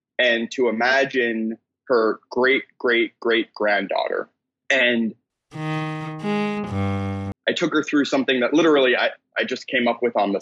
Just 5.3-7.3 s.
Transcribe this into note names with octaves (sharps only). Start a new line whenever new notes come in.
D#3
G#3
G2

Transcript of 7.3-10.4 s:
I took her through something that literally I, I just came up with on the